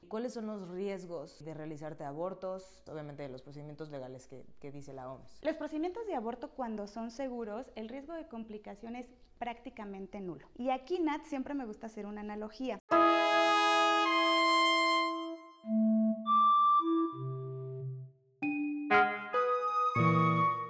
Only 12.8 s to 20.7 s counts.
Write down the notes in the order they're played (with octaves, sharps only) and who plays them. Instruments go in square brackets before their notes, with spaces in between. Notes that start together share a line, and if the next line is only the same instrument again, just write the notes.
[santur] E4 D#5 [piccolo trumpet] G#4
[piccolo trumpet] C6
[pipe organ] A3
D6
E4
C3
[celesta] D4 D#7
[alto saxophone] G#3 [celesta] F#5 F6
[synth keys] B4 G#5 [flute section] D#6
[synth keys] A#2 E3 [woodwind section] A#4 D5 C#6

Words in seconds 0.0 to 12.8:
¿Cuáles son los riesgos de realizarte abortos? Obviamente los procedimientos legales que, que dice la OMS. Los procedimientos de aborto cuando son seguros, el riesgo de complicación es prácticamente nulo. Y aquí, Nat, siempre me gusta hacer una analogía.